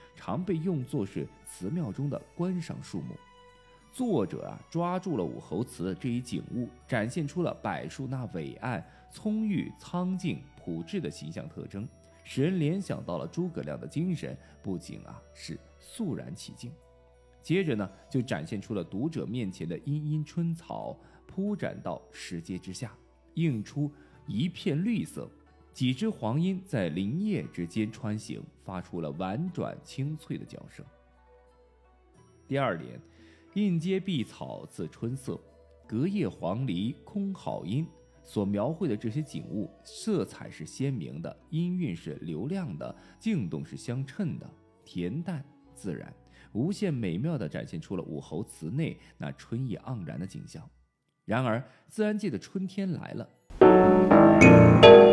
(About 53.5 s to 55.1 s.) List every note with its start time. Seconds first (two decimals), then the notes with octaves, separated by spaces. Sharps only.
53.61 F#3 D#4 A4
53.84 G#3 D4
54.11 G#1 E4 D5 D#5
54.41 F2 A#2 D4 C#7 D#7
54.83 G#3 F#4 G#4 A#4 D5 E5 A5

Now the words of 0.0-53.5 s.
常被用作是祠庙中的观赏树木。作者啊，抓住了武侯祠这一景物，展现出了柏树那伟岸、葱郁、苍劲、朴质的形象特征。使人联想到了诸葛亮的精神，不仅啊是肃然起敬，接着呢就展现出了读者面前的茵茵春草铺展到石阶之下，映出一片绿色，几只黄莺在林叶之间穿行，发出了婉转清脆的叫声。第二联，映阶碧草自春色，隔叶黄鹂空好音。所描绘的这些景物，色彩是鲜明的，音韵是流亮的，静动是相称的，恬淡自然，无限美妙地展现出了武侯祠内那春意盎然的景象。然而，自然界的春天来了，